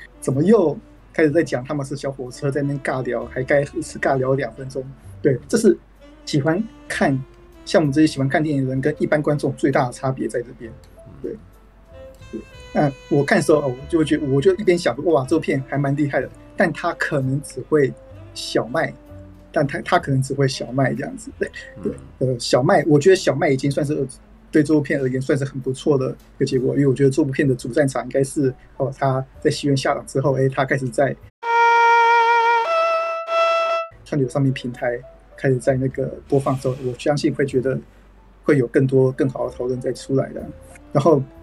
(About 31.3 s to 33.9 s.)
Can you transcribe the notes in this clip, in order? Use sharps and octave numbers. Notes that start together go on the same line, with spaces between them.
A#4
E5
E5